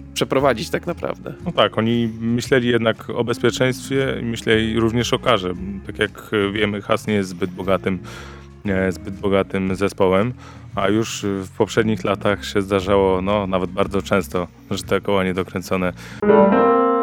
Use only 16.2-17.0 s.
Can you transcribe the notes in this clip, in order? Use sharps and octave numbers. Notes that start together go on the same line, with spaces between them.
G#3
G3 A3
A#3 C4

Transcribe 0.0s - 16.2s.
przeprowadzić tak naprawdę. No tak, oni myśleli jednak o bezpieczeństwie i myśleli również o karze. Tak jak wiemy, Has nie jest zbyt bogatym, zbyt bogatym zespołem, a już w poprzednich latach się zdarzało, no nawet bardzo często, że te koła niedokręcone